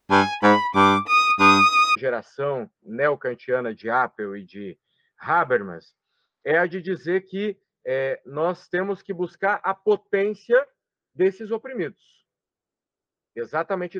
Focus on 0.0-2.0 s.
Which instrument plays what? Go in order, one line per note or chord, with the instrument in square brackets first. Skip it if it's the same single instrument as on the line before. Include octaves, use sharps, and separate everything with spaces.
[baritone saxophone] G2 [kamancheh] G#5
[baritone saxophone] G#2 [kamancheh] B5
[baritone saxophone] G2 [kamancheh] D6
[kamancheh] D#6
[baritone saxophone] G2 [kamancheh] D#6